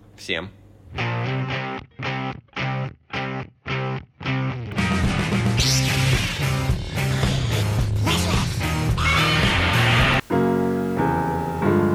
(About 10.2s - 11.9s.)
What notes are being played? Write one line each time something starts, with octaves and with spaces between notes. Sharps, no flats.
F#2 C#3 F#3 A#3
F1 E2 C#3
G2 D3 F3 G#3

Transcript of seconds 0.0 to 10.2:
всем.